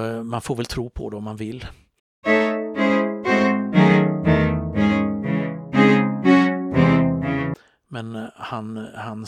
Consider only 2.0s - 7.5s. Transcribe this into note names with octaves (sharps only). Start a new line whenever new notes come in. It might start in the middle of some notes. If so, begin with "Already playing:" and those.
A3 D#4 A4 C#5 E5
G#3 C#4 E4 G#4 C5
A2 G#3 C4 F#4 C5
D#3 F#3 A3 C#4 G#4
E2 D#3 A3
G#2 D#3 G#3 C#4 G#4
C#3 E3 G#3
C#3 G#3 C4 D#4 G#4
F#3 C#4 F#4
E2 C3 E3 G#3 C4
C#3 E3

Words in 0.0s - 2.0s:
eh, man får väl tro på det om man vill.